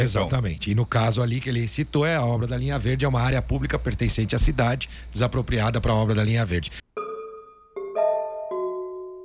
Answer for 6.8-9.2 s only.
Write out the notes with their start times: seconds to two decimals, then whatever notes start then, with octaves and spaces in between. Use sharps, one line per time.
6.97 A4 D#6
7.76 G4
7.95 A4 D#5 E5 A5
8.51 F#4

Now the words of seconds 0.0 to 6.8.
então. Exatamente. E no caso ali que ele citou, é a obra da linha verde, é uma área pública pertencente à cidade, desapropriada para a obra da linha verde.